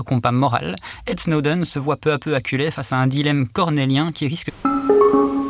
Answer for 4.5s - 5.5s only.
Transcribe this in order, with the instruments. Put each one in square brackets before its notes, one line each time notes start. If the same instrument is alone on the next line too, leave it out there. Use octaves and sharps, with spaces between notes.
[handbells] C#4 E6
G#4
C#6
C#4